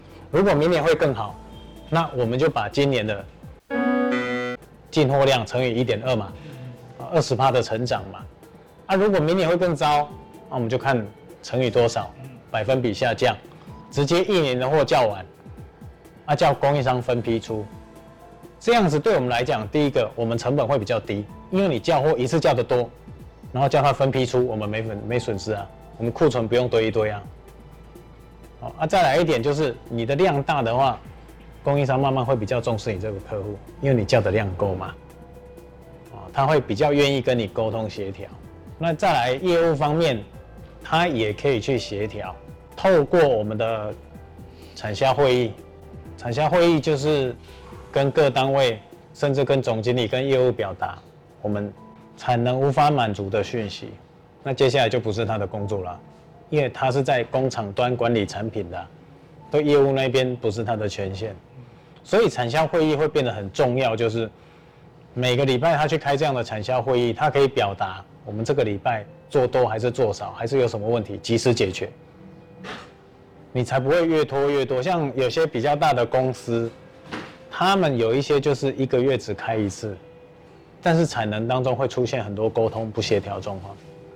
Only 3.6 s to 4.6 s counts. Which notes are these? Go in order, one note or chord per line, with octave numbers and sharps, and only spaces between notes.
B3 C#4
B2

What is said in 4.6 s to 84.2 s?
进货量乘以一点二嘛，二十帕的成长嘛。啊，如果明年会更糟，那我们就看乘以多少，百分比下降，直接一年的货叫完，啊，叫供应商分批出，这样子对我们来讲，第一个我们成本会比较低，因为你叫货一次叫的多，然后叫他分批出，我们没损没损失啊，我们库存不用堆一堆啊。好啊，再来一点就是你的量大的话。供应商慢慢会比较重视你这个客户，因为你叫的量够嘛，啊，他会比较愿意跟你沟通协调。那再来业务方面，他也可以去协调，透过我们的产销会议，产销会议就是跟各单位，甚至跟总经理、跟业务表达我们产能无法满足的讯息。那接下来就不是他的工作了，因为他是在工厂端管理产品的，对业务那边不是他的权限。所以产销会议会变得很重要，就是每个礼拜他去开这样的产销会议，他可以表达我们这个礼拜做多还是做少，还是有什么问题，及时解决，你才不会越拖越多。像有些比较大的公司，他们有一些就是一个月只开一次，但是产能当中会出现很多沟通不协调状况。